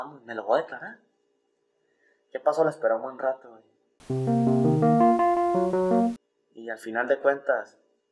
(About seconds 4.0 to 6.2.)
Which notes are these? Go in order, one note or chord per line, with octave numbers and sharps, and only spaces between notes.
C3
A#3
C3
D#3
A#3
F4
F4
F4
F#3
F#3
A#3